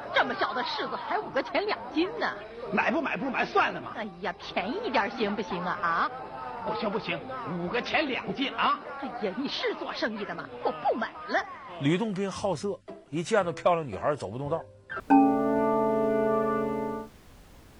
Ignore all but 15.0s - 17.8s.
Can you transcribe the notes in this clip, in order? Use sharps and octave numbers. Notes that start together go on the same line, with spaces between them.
C#3 A3 C#4 D4 A5